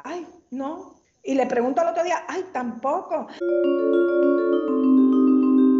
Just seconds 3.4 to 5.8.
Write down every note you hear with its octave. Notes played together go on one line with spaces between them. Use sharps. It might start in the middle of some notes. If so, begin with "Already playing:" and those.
Already playing: F4 C#5
D5
C#4
A4
F4
D5
C#4
A4
D#4
C4
C4
G4
D#4
C4
C4
G4